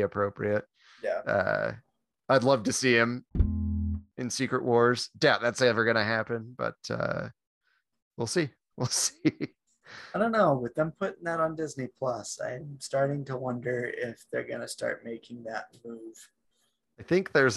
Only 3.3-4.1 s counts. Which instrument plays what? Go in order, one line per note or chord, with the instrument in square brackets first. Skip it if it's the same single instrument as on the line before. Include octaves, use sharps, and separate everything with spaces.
[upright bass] E2 G#3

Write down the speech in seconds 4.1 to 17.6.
in Secret Wars. Doubt that's ever gonna happen, but uh, we'll see. We'll see. I don't know. With them putting that on Disney Plus, I'm starting to wonder if they're gonna start making that move. I think there's